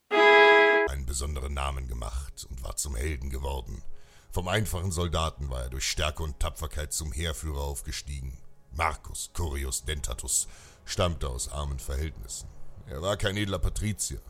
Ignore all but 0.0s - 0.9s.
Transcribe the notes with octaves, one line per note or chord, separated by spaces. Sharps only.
E4 G#4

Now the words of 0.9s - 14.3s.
einen besonderen Namen gemacht und war zum Helden geworden. Vom einfachen Soldaten war er durch Stärke und Tapferkeit zum Heerführer aufgestiegen. Marcus Curius Dentatus stammte aus armen Verhältnissen. Er war kein edler Patrizier,